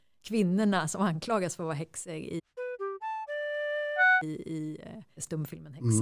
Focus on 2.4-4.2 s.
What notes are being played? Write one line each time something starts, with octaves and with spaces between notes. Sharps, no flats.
B4
G4
A5
D5
F#5